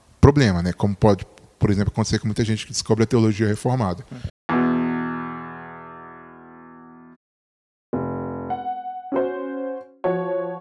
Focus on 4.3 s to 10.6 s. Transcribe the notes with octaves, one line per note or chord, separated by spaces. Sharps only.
E2 B2
F1
F#5
C#4 F#4 C5
F3 F#4 C#5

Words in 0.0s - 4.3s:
problema, né? Como pode, por exemplo, acontecer com muita gente que descobre a teologia reformada.